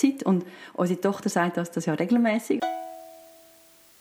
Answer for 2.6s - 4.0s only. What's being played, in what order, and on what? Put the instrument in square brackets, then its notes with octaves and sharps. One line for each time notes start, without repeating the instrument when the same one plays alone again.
[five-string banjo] E4 F#5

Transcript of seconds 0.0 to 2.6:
Zeit und unsere Tochter sagt das, das ja regelmäßig.